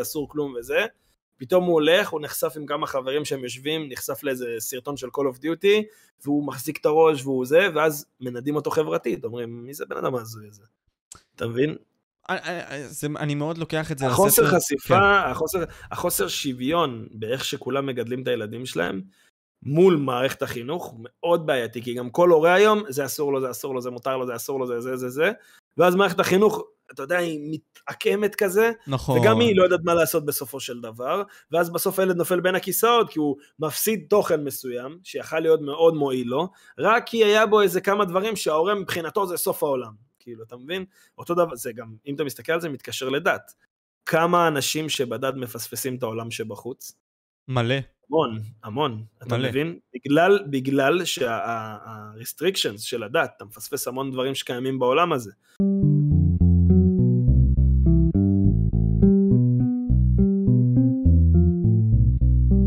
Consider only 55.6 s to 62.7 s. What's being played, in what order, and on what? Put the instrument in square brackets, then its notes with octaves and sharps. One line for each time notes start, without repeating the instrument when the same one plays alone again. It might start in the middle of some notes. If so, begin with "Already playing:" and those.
Already playing: [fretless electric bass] G3
D3
F2
F2
F#3
B2
C2
C2
E3
G2
A1
A1
G3
B2
B3
B1
G3
B2
C4
E2
F3
A2
B1
B1
G3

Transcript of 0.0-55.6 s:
אסור כלום וזה. פתאום הוא הולך, הוא נחשף עם כמה חברים שהם יושבים, נחשף לאיזה סרטון של Call of Duty, והוא מחזיק את הראש והוא זה, ואז מנדים אותו חברתית, אומרים, מי זה בן אדם ההזוי הזה? אתה מבין? אני מאוד לוקח את זה החוסר לספר. חשיפה, כן. החוסר, החוסר שוויון באיך שכולם מגדלים את הילדים שלהם, מול מערכת החינוך מאוד בעייתי, כי גם כל הורה היום, זה אסור לו, זה אסור לו, זה מותר לו, זה אסור לו, זה זה זה זה, ואז מערכת החינוך, אתה יודע, היא מתעקמת כזה, נכון. וגם היא לא יודעת מה לעשות בסופו של דבר, ואז בסוף הילד נופל בין הכיסאות, כי הוא מפסיד תוכן מסוים, שיכל להיות מאוד מועיל לו, רק כי היה בו איזה כמה דברים שההורה מבחינתו זה סוף העולם, כאילו, אתה מבין? אותו דבר, זה גם, אם אתה מסתכל על זה, מתקשר לדת. כמה אנשים שבדת מפספסים את העולם שבחוץ? מלא. המון, המון, אתה מלא. מבין? בגלל, בגלל שה-restrictions של הדת, אתה מפספס המון דברים שקיימים בעולם הזה.